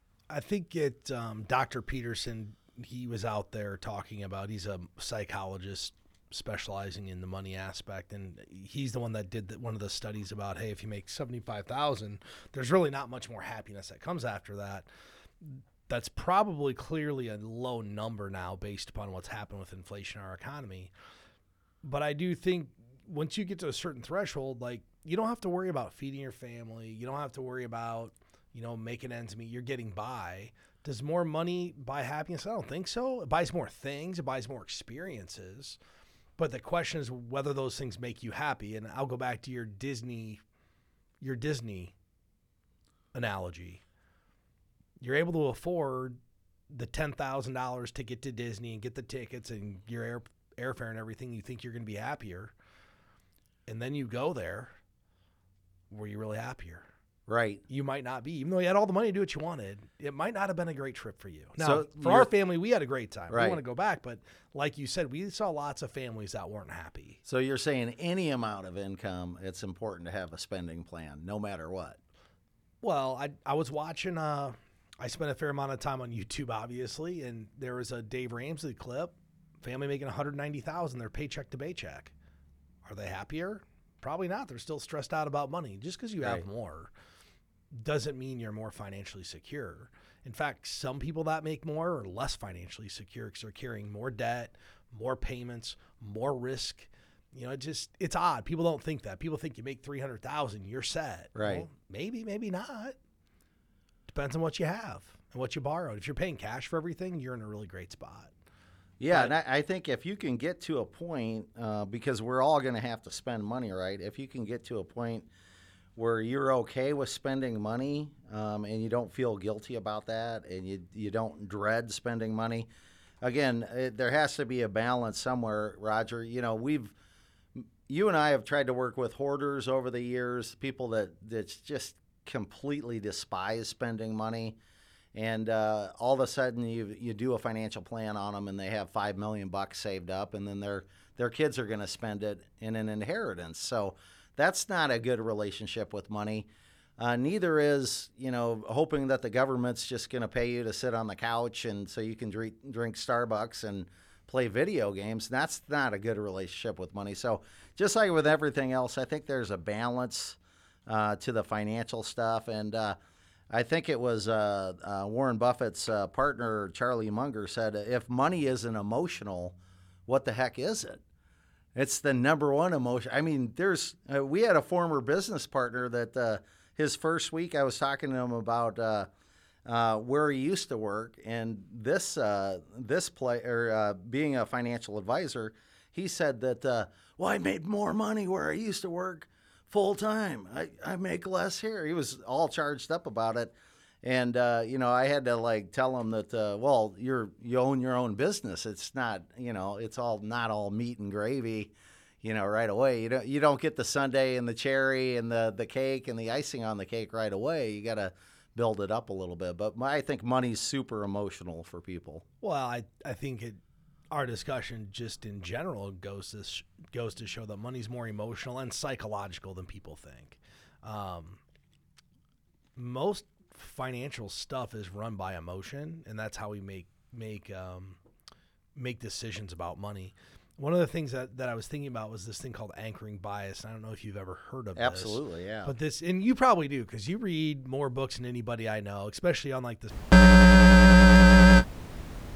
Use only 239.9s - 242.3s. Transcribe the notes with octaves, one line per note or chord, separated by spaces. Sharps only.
A#1 F#3 G6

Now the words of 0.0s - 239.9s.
I think it. Um, Dr. Peterson, he was out there talking about. He's a psychologist specializing in the money aspect, and he's the one that did the, one of the studies about hey, if you make seventy five thousand, there's really not much more happiness that comes after that. That's probably clearly a low number now, based upon what's happened with inflation in our economy but I do think once you get to a certain threshold, like you don't have to worry about feeding your family. You don't have to worry about, you know, making ends meet. You're getting by. Does more money buy happiness? I don't think so. It buys more things, it buys more experiences. But the question is whether those things make you happy. And I'll go back to your Disney your Disney analogy. You're able to afford the ten thousand dollars to get to Disney and get the tickets and your air airfare and everything, you think you're going to be happier. And then you go there, were you really happier? Right. You might not be, even though you had all the money to do what you wanted. It might not have been a great trip for you. Now, so for our family, we had a great time. Right. We want to go back, but like you said, we saw lots of families that weren't happy. So you're saying any amount of income, it's important to have a spending plan, no matter what. Well, I I was watching. Uh, I spent a fair amount of time on YouTube, obviously, and there was a Dave Ramsey clip family making 190,000 their paycheck to paycheck. Are they happier? Probably not. They're still stressed out about money. Just because you right. have more doesn't mean you're more financially secure. In fact, some people that make more are less financially secure because they're carrying more debt, more payments, more risk. You know, it just it's odd. People don't think that. People think you make three hundred thousand, you're set. Right? Well, maybe, maybe not. Depends on what you have and what you borrowed. If you're paying cash for everything, you're in a really great spot. Yeah, but, and I, I, think if you can get to a point, uh, because we're all going to have to spend money, right? If you can get to a point where you're okay with spending money um, and you don't feel guilty about that and you, you don't dread spending money, again, it, there has to be a balance somewhere, Roger. You know, we've, you and I have tried to work with hoarders over the years, people that, that just completely despise spending money and uh, all of a sudden you you do a financial plan on them and they have five million bucks saved up and then their their kids are going to spend it in an inheritance so that's not a good relationship with money. Uh, neither is you know hoping that the government's just going to pay you to sit on the couch and so you can drink drink Starbucks and play video games. That's not a good relationship with money. So just like with everything else I think there's a balance uh, to the financial stuff. And uh, I think it was uh, uh, Warren Buffett's uh, partner, Charlie Munger, said, if money isn't emotional, what the heck is it? It's the number one emotion. I mean, there's, uh, we had a former business partner that uh, his first week I was talking to him about, uh, uh, where he used to work, and this uh, this play or uh, being a financial advisor, he said that well, I made more money where I used to work full time. I, I make less here. He was all charged up about it. And uh, you know, I had to like tell them that, uh, well, you're you own your own business. It's not, you know, it's all not all meat and gravy, you know, right away. You don't you don't get the sundae and the cherry and the the cake and the icing on the cake right away. You got to build it up a little bit. But my, I think money's super emotional for people. Well, I I think it our discussion just in general goes to sh- goes to show that money's more emotional and psychological than people think. Um, most financial stuff is run by emotion, and that's how we make make um, make decisions about money. One of the things that, that I was thinking about was this thing called anchoring bias. I don't know if you've ever heard of Absolutely, this. yeah. But this, and you probably do because you read more books than anybody I know, especially on like the